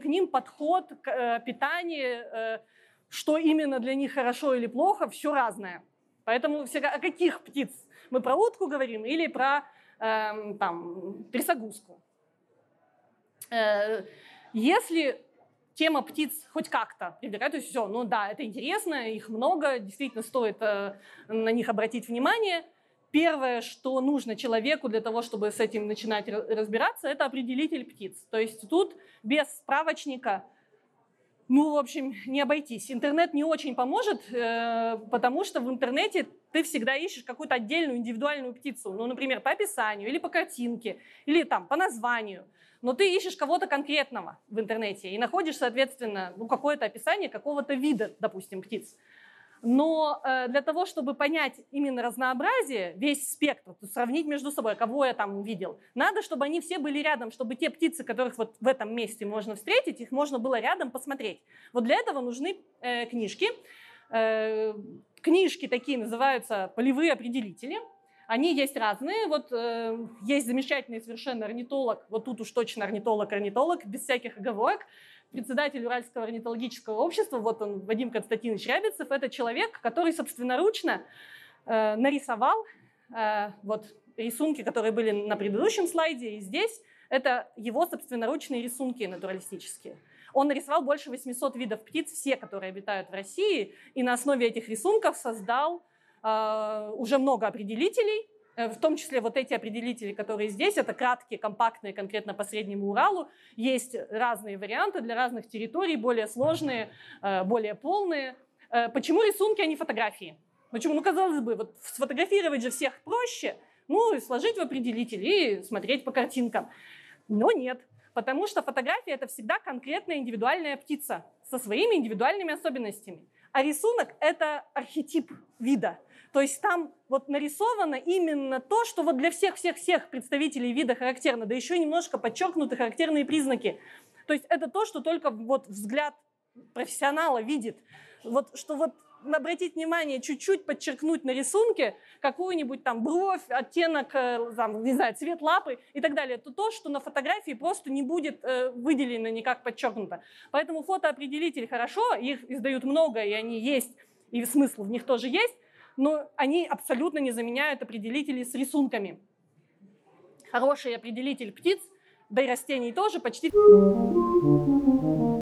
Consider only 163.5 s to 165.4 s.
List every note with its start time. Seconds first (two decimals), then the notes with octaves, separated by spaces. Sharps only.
163.54 G#4
163.70 G3
163.93 A#3
164.13 F4
164.41 D3
164.65 C#4
164.84 C4
165.00 D#3
165.17 A#3